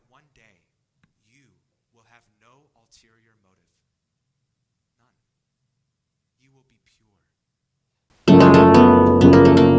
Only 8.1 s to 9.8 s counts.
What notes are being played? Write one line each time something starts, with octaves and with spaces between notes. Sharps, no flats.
F#1 F#2 C#3 F3 A3
G#3
A3
B3
F#1 F#2 C#3 F3 B3
A#3
A3
A#3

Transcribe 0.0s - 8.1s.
One day, you will have no ulterior motive. None. You will be pure.